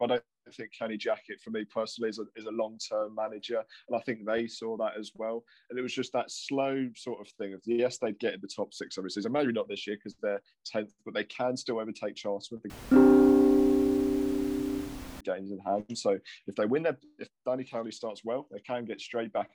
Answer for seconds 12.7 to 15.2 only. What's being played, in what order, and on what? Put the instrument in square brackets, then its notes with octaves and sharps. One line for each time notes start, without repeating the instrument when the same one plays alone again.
[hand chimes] C4 D4 G4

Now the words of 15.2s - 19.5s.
games in hand. So if they win their, if Danny Cowley starts well, they can get straight back